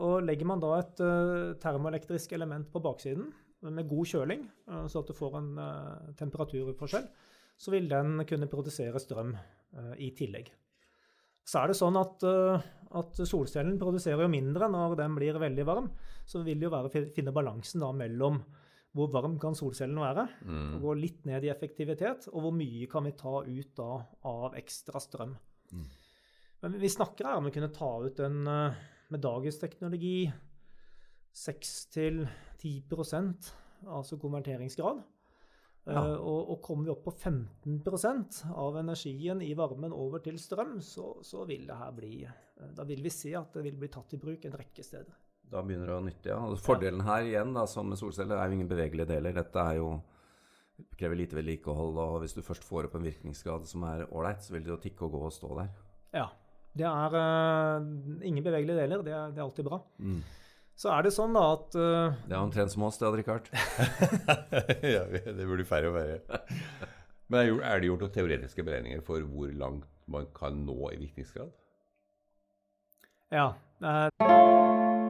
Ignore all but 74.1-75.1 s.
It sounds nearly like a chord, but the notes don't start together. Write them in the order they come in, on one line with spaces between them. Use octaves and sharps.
A3 C#5 F4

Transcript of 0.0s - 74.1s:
og legger man da et uh, termoelektrisk element på baksiden med god kjøling, eh, så at du får en eh, temperaturforskjell, så vil den kunne produsere strøm eh, i tillegg. Så er det sånn at, eh, at solcellen produserer jo mindre når den blir veldig varm. Så vil det jo være å finne balansen da mellom hvor varm kan solcellen være, Mm. gå litt ned i effektivitet, og hvor mye kan vi ta ut da av ekstra strøm. Men vi snakker her om å kunne ta ut en, eh, med dagens teknologi 6-10 altså konverteringsgrad. Ja. Eh, og, og kommer vi opp på 15 av energien i varmen over til strøm, så, så vil det her bli eh, Da vil vi se at det vil bli tatt i bruk en rekke steder. Da begynner det å nytte, ja. Og fordelen her igjen, da, som med solceller, er jo ingen bevegelige deler. Dette er jo krever lite vedlikehold, og hvis du først får opp en virkningsgrad som er ålreit, så vil det jo tikke og gå og stå der. Ja. Det er uh, ingen bevegelige deler. Det det er alltid bra. Mm. Så er det sånn da at uh, Det er omtrent som oss, det, Odd Rikard. ja, det burde færre og færre. Men er det gjort noen teoretiske beregninger for hvor langt man kan nå i virkningsgrad? Ja, eh,